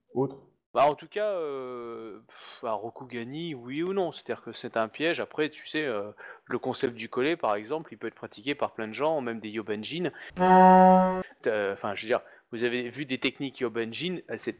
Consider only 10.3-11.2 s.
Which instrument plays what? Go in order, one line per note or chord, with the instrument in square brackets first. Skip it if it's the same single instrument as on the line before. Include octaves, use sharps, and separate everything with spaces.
[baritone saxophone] F#3